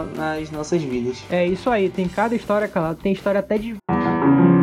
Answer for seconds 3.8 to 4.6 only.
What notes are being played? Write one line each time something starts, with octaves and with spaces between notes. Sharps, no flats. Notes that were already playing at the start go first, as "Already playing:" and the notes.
E2
E2
C#3
F3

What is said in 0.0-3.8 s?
nas nossas vidas. É isso aí, tem cada história, calado. Tem história até de